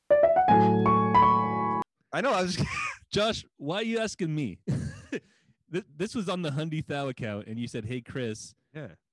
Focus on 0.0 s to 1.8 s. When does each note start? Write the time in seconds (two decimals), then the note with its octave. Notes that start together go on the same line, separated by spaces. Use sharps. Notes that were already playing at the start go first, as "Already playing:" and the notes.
0.10 D5
0.23 E5
0.36 F#5
0.48 A2 F#3 A3 G#5
0.86 C#6
1.14 B5
1.22 C#6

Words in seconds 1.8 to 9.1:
I know I was Josh, why are you asking me? this, was on the Hundy Thou account, and you said, "Hey, Chris, yeah.